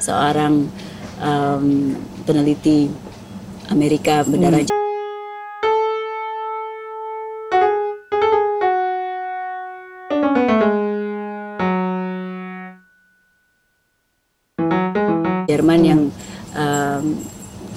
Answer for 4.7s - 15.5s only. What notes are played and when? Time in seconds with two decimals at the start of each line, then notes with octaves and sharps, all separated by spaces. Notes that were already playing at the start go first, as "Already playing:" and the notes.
Already playing: G#4
5.63 A4
7.52 F#4
7.61 G#4
8.12 G#4
8.22 A4
8.32 G#4
8.61 F#4
10.10 D4
10.23 C#4
10.35 B3
10.48 A3
10.61 G#3
11.59 F#3
14.58 E3
14.71 F#3
14.95 G#3
15.08 E3
15.24 F#3